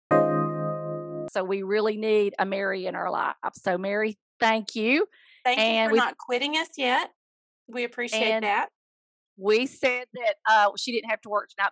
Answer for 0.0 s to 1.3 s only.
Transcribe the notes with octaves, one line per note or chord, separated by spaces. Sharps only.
D#3 G#3 C#4 F4 C5 D#5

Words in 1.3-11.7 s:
So we really need a Mary in our life. So, Mary, thank you. Thank you for we- not quitting us yet. We appreciate And- that. We said that uh, she didn't have to work tonight.